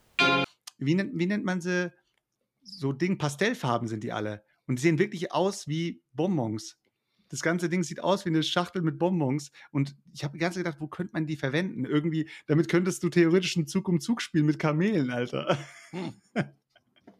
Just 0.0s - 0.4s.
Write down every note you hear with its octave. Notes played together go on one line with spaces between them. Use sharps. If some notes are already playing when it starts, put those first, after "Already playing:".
C#3 F#3 C4 F4